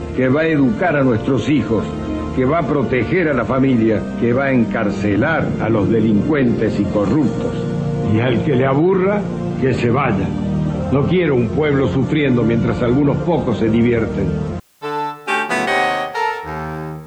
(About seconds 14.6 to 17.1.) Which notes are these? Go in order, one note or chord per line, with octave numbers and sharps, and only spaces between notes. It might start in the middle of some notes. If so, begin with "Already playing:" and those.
D3 A4
D3 A3 C#4 F#4 G4
A2 C#3 F3 F#3 A3 B3
D#2 C3 G4 C#5 D#5 F#5
A4 A#4
D#2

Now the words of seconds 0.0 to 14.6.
Que va a educar a nuestros hijos. Que va a proteger a la familia. Que va a encarcelar a los delincuentes y corruptos. Y al que le aburra, que se vaya. No quiero un pueblo sufriendo mientras algunos pocos se divierten.